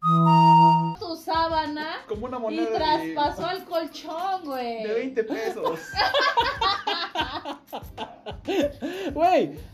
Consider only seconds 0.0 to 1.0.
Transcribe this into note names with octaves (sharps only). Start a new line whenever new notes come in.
E3 D#6
A#5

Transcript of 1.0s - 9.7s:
tu sábana como una y moneda de, traspasó el colchón, güey. de 20 pesos. Güey,